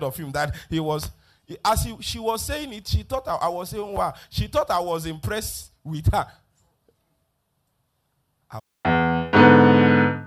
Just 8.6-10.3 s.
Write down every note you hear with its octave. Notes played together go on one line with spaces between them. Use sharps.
E2
G#2 D3 B3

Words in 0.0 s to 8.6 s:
of him, that he was, as he, she was saying it, she thought I, I was saying, wow, she thought I was impressed with her. I